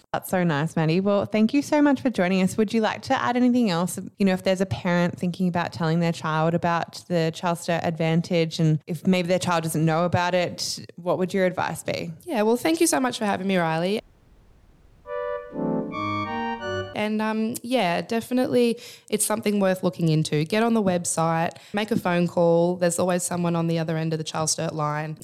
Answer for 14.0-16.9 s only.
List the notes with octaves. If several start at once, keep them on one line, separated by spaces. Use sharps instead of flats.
B4 D5
E3 F#3 A3 C4 D4
G#2 D#4 C#6 D6
A#3 G5 A#5
G2 F#4 D5 F#6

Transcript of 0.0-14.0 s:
That's so nice, Maddie. Well, thank you so much for joining us. Would you like to add anything else? You know, if there's a parent thinking about telling their child about the Charles Sturt Advantage, and if maybe their child doesn't know about it, what would your advice be? Yeah, well, thank you so much for having me, Riley.